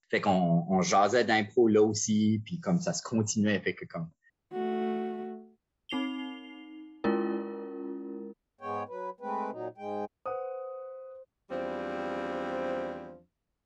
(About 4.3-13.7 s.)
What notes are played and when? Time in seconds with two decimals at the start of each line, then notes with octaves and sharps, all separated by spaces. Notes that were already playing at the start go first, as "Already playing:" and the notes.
4.53 A3 F#4
5.89 C4 D#4 C7 F7 G7
7.04 G#3 C#4 E4 F4 A#4
8.61 G#2 G#3 B3 C#5 G5
8.89 F#3 B4
9.21 G#3 A3 C4 B4
9.51 A#2 F#3 D#4
9.78 G#2 G#3 G5
10.26 B4 C5 F#5 D#6
11.50 E2 F3 G3 C4 D4